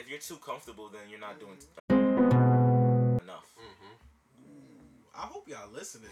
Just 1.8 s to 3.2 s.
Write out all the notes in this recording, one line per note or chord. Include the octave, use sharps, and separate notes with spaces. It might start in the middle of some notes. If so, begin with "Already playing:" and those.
G#3 C4
B3
B2